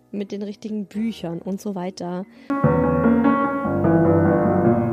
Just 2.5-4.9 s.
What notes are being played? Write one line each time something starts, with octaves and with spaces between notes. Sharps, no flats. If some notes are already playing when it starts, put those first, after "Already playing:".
Already playing: C#4
E2
C#4
A#3
C#4
C#4
G1
E3
G2
G1
B1
A#2